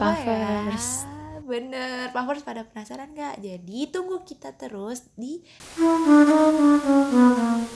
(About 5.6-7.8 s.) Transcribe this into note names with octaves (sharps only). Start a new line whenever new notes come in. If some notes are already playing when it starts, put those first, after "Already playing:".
E4
D4
D4
D#4
D4
C#4
B3
A#3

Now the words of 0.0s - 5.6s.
Puffers? Bener, Puffers pada penasaran gak? Jadi tunggu kita terus di